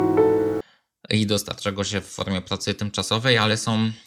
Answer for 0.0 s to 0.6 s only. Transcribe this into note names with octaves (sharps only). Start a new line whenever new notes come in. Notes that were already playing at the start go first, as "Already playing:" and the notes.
Already playing: G#2 E3 F#4
A4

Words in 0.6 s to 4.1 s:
i dostarcza go się w formie pracy tymczasowej, ale są